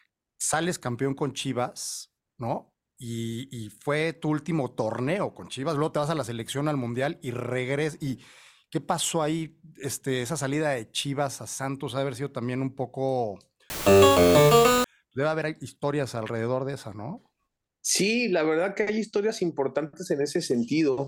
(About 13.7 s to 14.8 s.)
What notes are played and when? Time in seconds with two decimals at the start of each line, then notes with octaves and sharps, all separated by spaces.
13.87 G2
14.02 C#4
14.17 F2
14.35 D3
14.51 A#3
14.65 B3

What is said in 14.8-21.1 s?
Debe haber historias alrededor de esa, ¿no? Sí, la verdad que hay historias importantes en ese sentido.